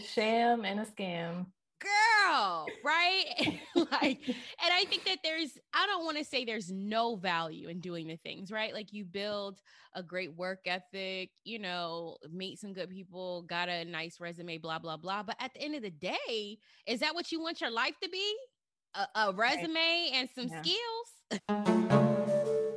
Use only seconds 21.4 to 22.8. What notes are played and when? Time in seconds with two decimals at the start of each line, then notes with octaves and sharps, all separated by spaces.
21.49 G#3
21.66 F#3 A3 F4
21.90 C#3 G#3 A3 D5
22.27 D5
22.45 A4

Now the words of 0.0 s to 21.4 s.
a sham and a scam. Girl, right? like, and I think that there's, I don't want to say there's no value in doing the things, right? Like, you build a great work ethic, you know, meet some good people, got a nice resume, blah, blah, blah. But at the end of the day, is that what you want your life to be? A, a resume right. and some yeah. skills.